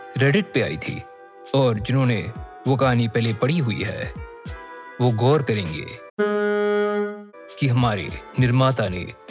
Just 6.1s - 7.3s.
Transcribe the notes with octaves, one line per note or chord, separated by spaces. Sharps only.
G#3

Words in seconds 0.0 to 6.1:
रेडिट पे आई थी और जिन्होंने वो कहानी पहले पढ़ी हुई है, वो गौर करेंगे